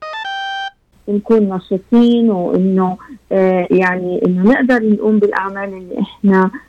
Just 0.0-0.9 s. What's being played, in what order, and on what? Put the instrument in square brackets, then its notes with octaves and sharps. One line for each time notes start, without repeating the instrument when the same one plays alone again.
[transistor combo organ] D#5
A5
G5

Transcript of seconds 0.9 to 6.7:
نكون نشيطين وإنه آه يعني إنه نقدر نقوم بالأعمال اللي إحنا